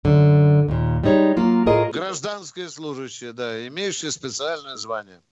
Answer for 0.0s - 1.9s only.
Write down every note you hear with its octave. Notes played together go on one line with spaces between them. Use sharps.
F#2 D3
D#2 A#2
G3 G#3 D#4 C#5
F#3 A#3 F4
A2 F4 G#4 A#4 D#5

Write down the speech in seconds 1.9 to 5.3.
гражданское служащее, да, имеющее специальное звание.